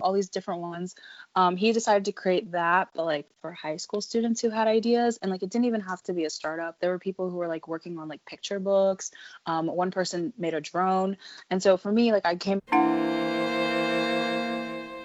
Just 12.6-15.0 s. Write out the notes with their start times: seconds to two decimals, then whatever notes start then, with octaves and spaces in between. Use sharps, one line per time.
12.72 E3 A#3 D4 E4 C5 F#5